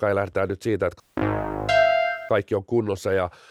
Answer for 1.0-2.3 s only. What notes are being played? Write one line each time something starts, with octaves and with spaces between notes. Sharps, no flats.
G#1 G#2
E5 F5 G6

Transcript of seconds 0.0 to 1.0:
kai lähdetään nyt siitä, että